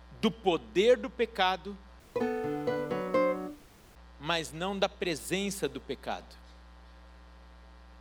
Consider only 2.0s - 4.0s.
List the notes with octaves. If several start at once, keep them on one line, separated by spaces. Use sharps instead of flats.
B4
B3 A4
D3
D4 B4
F#3 B4
D4 C5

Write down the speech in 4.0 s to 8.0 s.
mas não da presença do pecado.